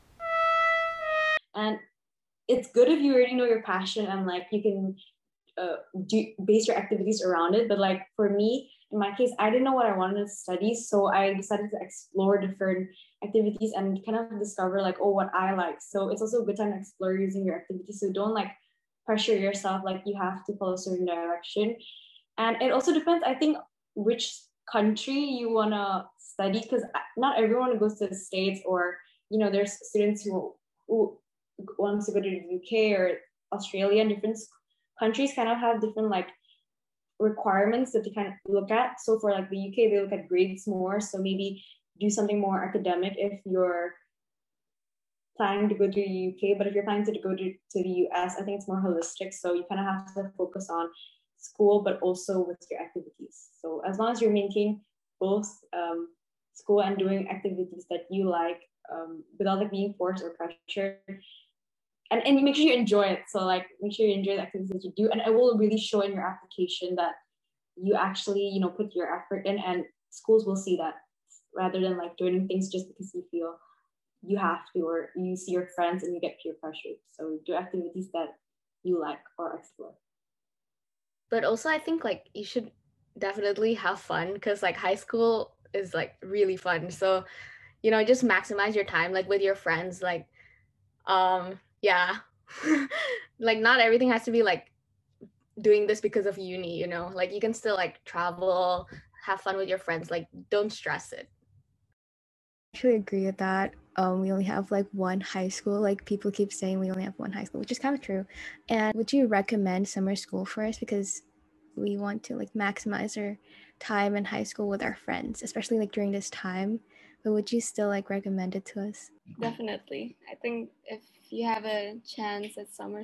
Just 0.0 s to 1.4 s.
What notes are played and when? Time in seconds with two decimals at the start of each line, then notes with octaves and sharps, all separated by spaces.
0.22 E5
1.01 D#5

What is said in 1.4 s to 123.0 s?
And it's good if you already know your passion and like you can uh, do base your activities around it. But like for me, in my case, I didn't know what I wanted to study, so I decided to explore different activities and kind of discover like oh what I like. So it's also a good time to explore using your activities. So don't like pressure yourself like you have to follow a certain direction. And it also depends, I think, which country you wanna study because not everyone goes to the states or you know there's students who who wants to go to the UK or Australia and different countries kind of have different like requirements that they kind of look at. So for like the UK, they look at grades more. So maybe do something more academic if you're planning to go to the UK. But if you're planning to go to, to the US, I think it's more holistic. So you kind of have to focus on school, but also with your activities. So as long as you maintain both um, school and doing activities that you like um, without like being forced or pressured, and, and make sure you enjoy it. So like make sure you enjoy the activities that you do. And it will really show in your application that you actually, you know, put your effort in and schools will see that rather than like doing things just because you feel you have to or you see your friends and you get peer pressured. So do activities that you like or explore. But also I think like you should definitely have fun because like high school is like really fun. So, you know, just maximize your time like with your friends. Like um yeah. Like not everything has to be like doing this because of uni you know? Like you can still like travel have fun with your friends like don't stress it. I actually agree with that. Um we only have like one high school. Like people keep saying we only have one high school which is kind of true. And would you recommend summer school for us? Because we want to like maximize our time in high school with our friends especially like during this time but would you still like recommend it to us? Definitely. I think if you have a chance at summer